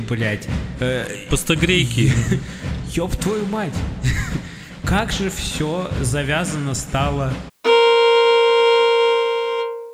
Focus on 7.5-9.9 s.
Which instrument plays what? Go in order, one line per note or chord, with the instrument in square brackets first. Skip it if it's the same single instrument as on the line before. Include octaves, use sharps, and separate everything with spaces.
[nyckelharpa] A#4 C5